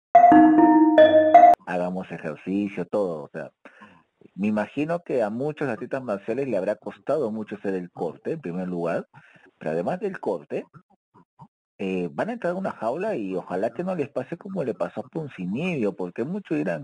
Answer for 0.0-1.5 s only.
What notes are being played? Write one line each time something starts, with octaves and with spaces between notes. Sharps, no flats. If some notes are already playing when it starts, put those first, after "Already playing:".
F5
D#4
E4
D#5
F5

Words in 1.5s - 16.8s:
hagamos ejercicio, todo, o sea, me imagino que a muchos atletas marciales le habrá costado mucho hacer el corte, en primer lugar, pero además del corte, eh, van a entrar a una jaula y ojalá que no les pase como le pasó a Poncinibio, porque muchos dirán,